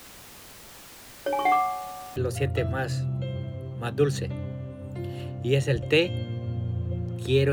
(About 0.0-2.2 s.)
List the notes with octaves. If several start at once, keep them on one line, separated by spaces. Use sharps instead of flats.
C#5
G#5
C#6
F#5
D6